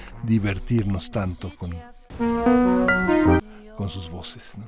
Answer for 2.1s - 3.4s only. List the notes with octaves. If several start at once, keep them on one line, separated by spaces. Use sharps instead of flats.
A#3
B3
F#3
F6 B6
D#4 F4
F2 D#4 G4 G5